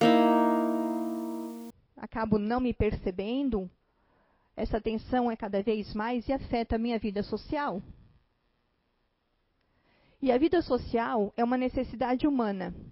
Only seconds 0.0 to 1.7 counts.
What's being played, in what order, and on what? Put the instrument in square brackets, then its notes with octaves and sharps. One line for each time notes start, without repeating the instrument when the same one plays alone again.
[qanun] A#3 D#4 E4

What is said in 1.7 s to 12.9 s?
acabo não me percebendo, essa tensão é cada vez mais e afeta a minha vida social. E a vida social é uma necessidade humana,